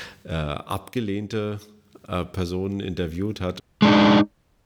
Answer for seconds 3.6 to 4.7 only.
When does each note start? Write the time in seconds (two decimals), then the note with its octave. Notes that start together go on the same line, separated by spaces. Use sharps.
3.82 G#3
3.85 D4
3.87 D#4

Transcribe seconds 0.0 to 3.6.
äh, abgelehnte äh, Personen interviewt hat.